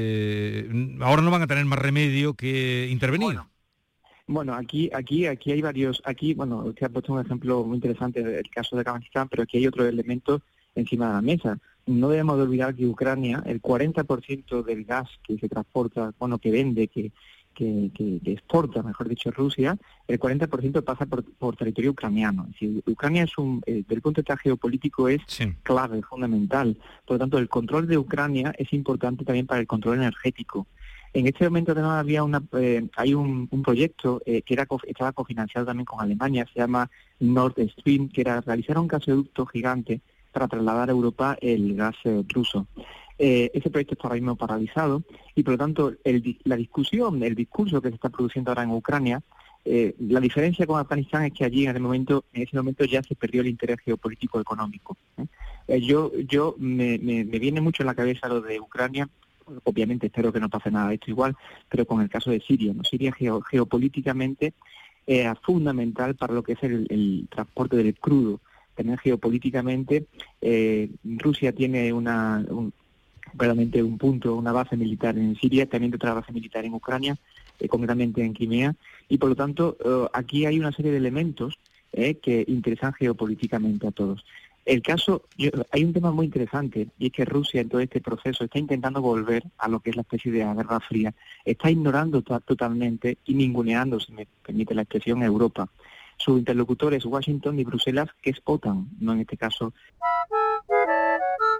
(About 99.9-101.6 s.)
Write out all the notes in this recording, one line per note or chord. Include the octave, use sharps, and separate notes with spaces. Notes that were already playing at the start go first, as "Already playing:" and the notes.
F5 B5 E6
A4 G#5 E6
G#4 B4 F5
E4 C#5 D5 A5
C#5 F#5
A4 E6 F6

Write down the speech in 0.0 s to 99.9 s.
ahora no van a tener más remedio que intervenir. Bueno, aquí, aquí, aquí hay varios, aquí, bueno, usted ha puesto un ejemplo muy interesante del caso de Afganistán, pero aquí hay otro elemento encima de la mesa. No debemos olvidar que Ucrania, el 40% del gas que se transporta, bueno, que vende, que, que, que, exporta, mejor dicho, Rusia, el 40% pasa por, por, territorio ucraniano. Es decir, Ucrania es un, eh, del punto de vista geopolítico es clave, fundamental. Por lo tanto, el control de Ucrania es importante también para el control energético. En este momento además había una, eh, hay un, proyecto eh, que era estaba cofinanciado también con Alemania, se llama Nord Stream, que era realizar un gasoducto gigante para trasladar a Europa el gas eh, ruso. ese proyecto está ahora mismo paralizado y por lo tanto la discusión, el discurso que se está produciendo ahora en Ucrania, la diferencia con Afganistán es que allí en, el momento, en ese momento ya se perdió el interés geopolítico económico. yo yo me, me viene mucho en la cabeza lo de Ucrania obviamente espero que no pase nada de esto igual, pero con el caso de Siria, ¿no? Siria geopolíticamente es fundamental para lo que es el, transporte del crudo. También geopolíticamente eh, Rusia tiene una, un, realmente un punto, una base militar en Siria, también otra base militar en Ucrania, eh, concretamente en Crimea, y por lo tanto eh, aquí hay una serie de elementos que interesan geopolíticamente a todos. El caso, hay un tema muy interesante y es que Rusia en todo este proceso está intentando volver a lo que es la especie de Guerra Fría. Está ignorando totalmente y ninguneando, si me permite la expresión, Europa. Su interlocutor es Washington y Bruselas, que es OTAN, no en este caso